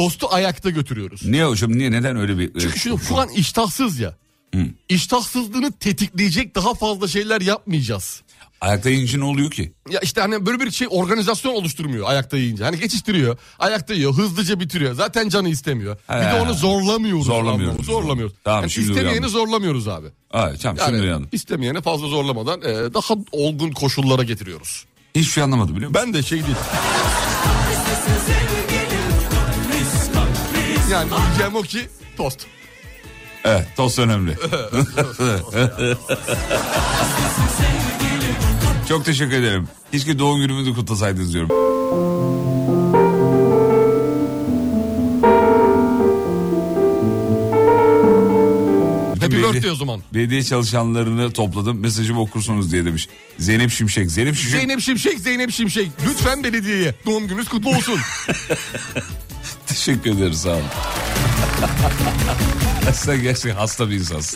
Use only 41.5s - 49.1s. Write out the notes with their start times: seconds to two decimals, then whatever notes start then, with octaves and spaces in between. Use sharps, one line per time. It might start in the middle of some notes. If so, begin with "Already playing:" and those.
Already playing: C4 A4 C5
41.66 C4
41.92 F3
42.17 C3
42.42 C3
42.68 F3
42.93 F3 G4 A#4
43.13 G4
43.19 C3
43.32 G4
43.45 A#3
43.51 A4
43.70 A#3 A4
43.96 D4
44.21 D4
44.47 E2
44.72 A3
44.97 E2
45.23 A3 G4 A#4
45.42 A4
45.49 E2
45.61 G4 A#4
45.75 E2
46.00 A#3 G4
46.25 F3
46.51 E4
46.76 E4 G4
47.01 A2
47.27 A2
47.52 D4 A4
47.67 A#4
47.78 D4 A4
48.03 G3 A4
48.29 D4 A4
48.54 D4
48.67 G4
48.80 E3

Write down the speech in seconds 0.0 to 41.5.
Tostu ayakta götürüyoruz. Niye hocam niye neden öyle bir... Çünkü şu, şu an iştahsız ya. İştahsızlığını tetikleyecek daha fazla şeyler yapmayacağız. Ayakta yiyince ne oluyor ki? Ya işte hani böyle bir şey organizasyon oluşturmuyor ayakta yiyince. Hani geçiştiriyor. Ayakta yiyor. Hızlıca bitiriyor. Zaten canı istemiyor. Bir He. de onu zorlamıyoruz. Zorlamıyoruz. anlamı, Zorlamıyoruz. Tamam, Yani şimdi istemeyeni uyandım. zorlamıyoruz abi. Ay, tamam şimdi Yani uyandım. istemeyeni fazla zorlamadan e, daha olgun koşullara getiriyoruz. Hiçbir şey anlamadım biliyor musun? Ben de şey değil. Yani diyeceğim o ki tost. Evet tost önemli. Çok teşekkür ederim. Keşke doğum günümü de kutlasaydınız diyorum.